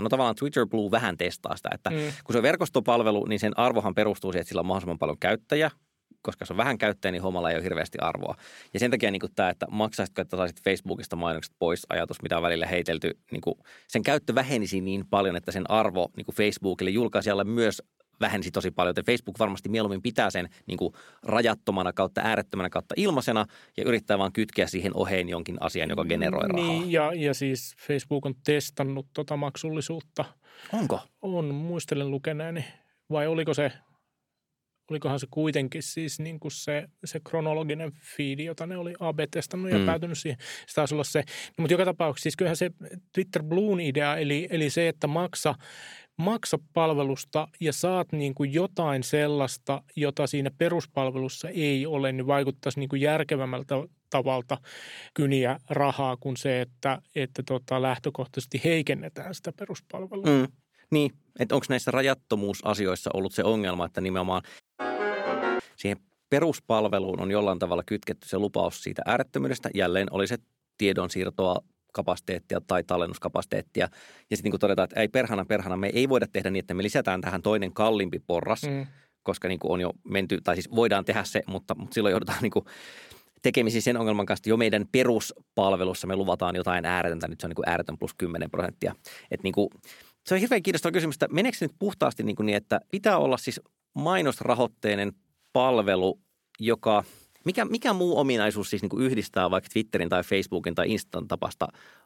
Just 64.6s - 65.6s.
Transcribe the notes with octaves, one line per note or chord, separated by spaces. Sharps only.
E2 C#4 D#4 F#4 G4 B4
G#3
G3 C5
A#2 F#3 G3 A3 C4
A#3 C4 C#4 F4 F#4 A#4